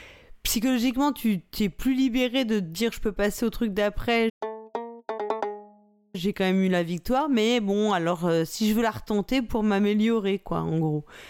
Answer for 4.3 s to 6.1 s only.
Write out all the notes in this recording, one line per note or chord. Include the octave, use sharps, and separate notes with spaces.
A3
A#3
A3
G#3
A3
G#3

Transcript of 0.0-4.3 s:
psychologiquement, tu t'es plus libéré de dire je peux passer au truc d'après.